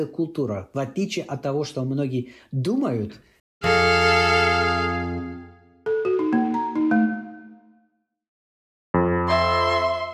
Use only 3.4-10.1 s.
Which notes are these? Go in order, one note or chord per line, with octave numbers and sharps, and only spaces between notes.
F2 G#4 A4 F5
A4
F#4
D#4
A#3
A#5
D#4
A3
F2
E5 C6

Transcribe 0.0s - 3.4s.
культура. В отличие от того, что многие думают,